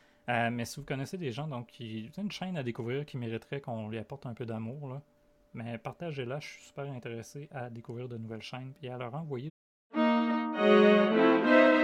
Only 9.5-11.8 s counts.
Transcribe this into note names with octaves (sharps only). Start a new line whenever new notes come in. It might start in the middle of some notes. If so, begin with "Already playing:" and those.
A#3 D#4
F#3 G#3 C#5 D#5 F#5
F3 A3 C4 E4
B3 D#4 C5 E5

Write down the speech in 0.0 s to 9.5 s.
Euh, mais si vous connaissez des gens donc qui une chaîne à découvrir qui mériterait qu'on lui apporte un peu d'amour, mais partagez-la, je suis super intéressé à découvrir de nouvelles chaînes et à leur envoyer